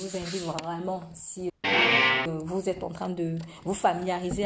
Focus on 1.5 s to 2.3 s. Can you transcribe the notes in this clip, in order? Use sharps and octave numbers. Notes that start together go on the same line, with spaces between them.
G2
A#2
A#3
C3